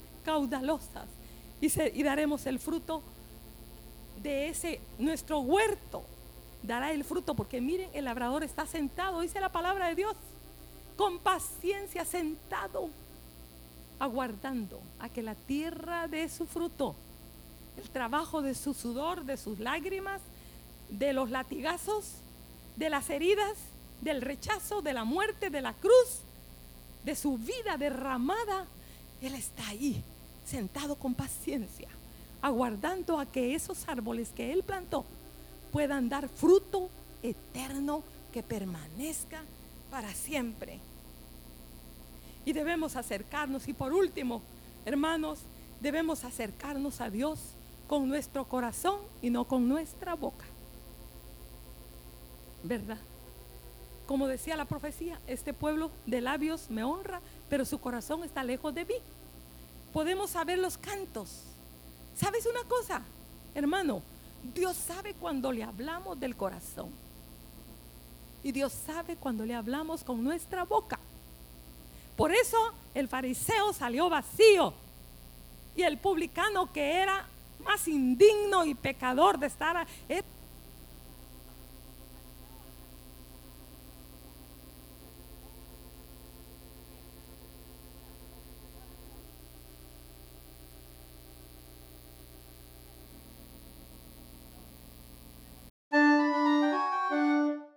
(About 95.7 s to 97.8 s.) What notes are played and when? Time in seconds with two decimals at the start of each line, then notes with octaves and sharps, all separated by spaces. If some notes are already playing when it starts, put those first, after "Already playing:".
95.93 D4 A5
96.19 B5
96.32 D4
96.45 A#5
96.62 G5
96.72 F#4 G#5
96.91 G5
97.11 D4 F#5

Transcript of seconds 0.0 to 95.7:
caudalosas y, y daremos el fruto de ese, nuestro huerto dará el fruto, porque miren, el labrador está sentado, dice la palabra de Dios, con paciencia sentado, aguardando a que la tierra dé su fruto, el trabajo de su sudor, de sus lágrimas, de los latigazos, de las heridas, del rechazo, de la muerte, de la cruz, de su vida derramada. Él está ahí, sentado con paciencia, aguardando a que esos árboles que Él plantó puedan dar fruto eterno que permanezca para siempre. Y debemos acercarnos. Y por último, hermanos, debemos acercarnos a Dios con nuestro corazón y no con nuestra boca. ¿Verdad? Como decía la profecía, este pueblo de labios me honra, pero su corazón está lejos de mí. Podemos saber los cantos. ¿Sabes una cosa, hermano? Dios sabe cuando le hablamos del corazón. Y Dios sabe cuando le hablamos con nuestra boca. Por eso el fariseo salió vacío. Y el publicano que era más indigno y pecador de estar